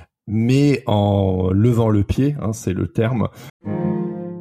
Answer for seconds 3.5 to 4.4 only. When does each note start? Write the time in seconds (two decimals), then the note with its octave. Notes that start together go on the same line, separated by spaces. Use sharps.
3.65 G#2 D#3 F3